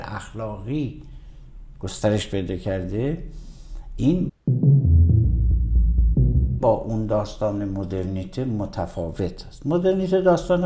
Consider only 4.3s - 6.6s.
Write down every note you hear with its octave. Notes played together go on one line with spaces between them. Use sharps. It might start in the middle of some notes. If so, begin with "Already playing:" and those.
B2
C#3
E2
A2
A#1
A#1
A1
A1
B2
C2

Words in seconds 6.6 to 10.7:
با اون داستان مدرنیته متفاوت است. مدرنیته داستان